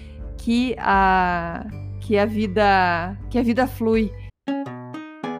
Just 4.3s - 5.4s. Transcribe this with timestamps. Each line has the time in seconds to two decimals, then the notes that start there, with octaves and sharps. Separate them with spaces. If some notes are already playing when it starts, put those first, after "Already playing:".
4.48 C#4
4.66 B2
4.94 D#4
5.23 E2 B3 G#4 D5 G#5